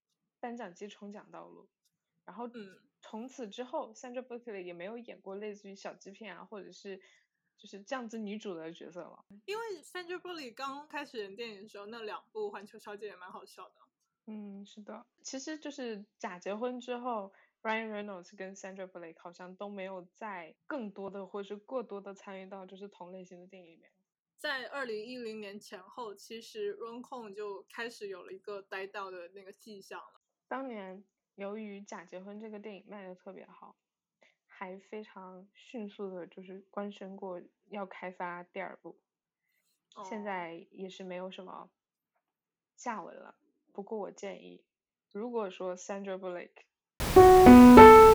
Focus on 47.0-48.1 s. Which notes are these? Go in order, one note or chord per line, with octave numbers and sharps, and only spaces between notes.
F#4
B3
A4